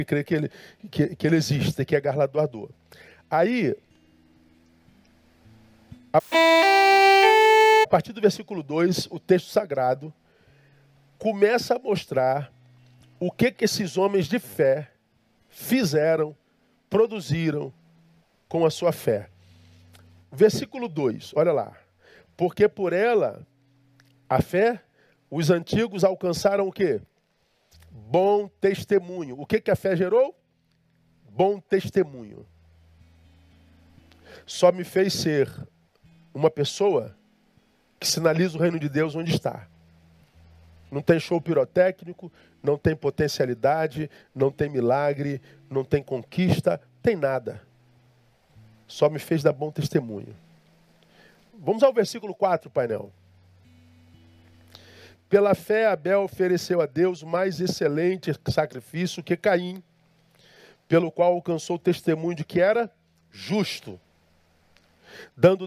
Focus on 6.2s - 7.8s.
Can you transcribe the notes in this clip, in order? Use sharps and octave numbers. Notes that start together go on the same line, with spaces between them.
E4
G4
A4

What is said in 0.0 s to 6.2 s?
crê que ele, que, que ele existe, que é galardoador. Aí, a